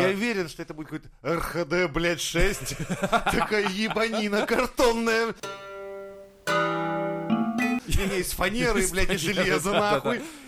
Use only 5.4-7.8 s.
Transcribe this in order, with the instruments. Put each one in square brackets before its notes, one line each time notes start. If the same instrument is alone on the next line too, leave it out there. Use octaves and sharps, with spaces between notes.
[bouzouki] G3
[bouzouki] E3 G3 D4 [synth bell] D#6 F#6
[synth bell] A3 A#3
[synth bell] B3 B6 D#7 [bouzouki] F4 A4